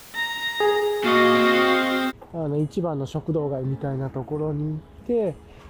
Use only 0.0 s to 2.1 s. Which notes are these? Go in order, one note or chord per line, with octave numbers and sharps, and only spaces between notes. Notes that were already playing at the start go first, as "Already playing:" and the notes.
A#5
G#4
A#2 F#4 D#5 F5
C4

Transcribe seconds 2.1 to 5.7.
あの、市場の食堂街みたいなところに行って、